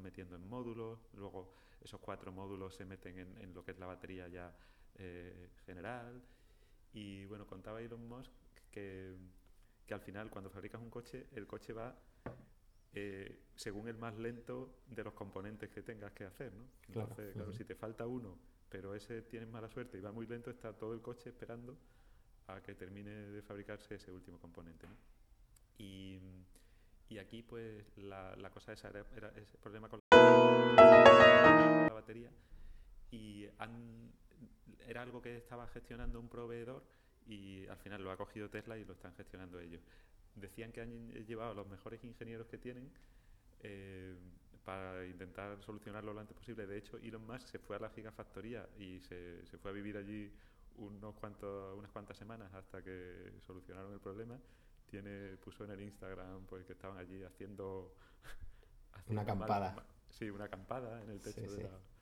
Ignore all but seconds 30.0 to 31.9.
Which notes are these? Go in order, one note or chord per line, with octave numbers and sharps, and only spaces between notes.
B2 A#3 E4 B4
B2 A#3 E4 E5
D#5
C#5
D#5
E3 A#3 D#4 D#5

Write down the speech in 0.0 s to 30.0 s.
metiendo en módulos, luego esos cuatro módulos se meten en, en lo que es la batería ya eh, general. Y bueno, contaba Elon Musk que, que al final cuando fabricas un coche, el coche va eh, según el más lento de los componentes que tengas que hacer, ¿no? Claro. Entonces, claro, Ujú. si te falta uno, pero ese tienes mala suerte y va muy lento, está todo el coche esperando a que termine de fabricarse ese último componente. Y, aquí, pues, la, cosa esa era, ese problema con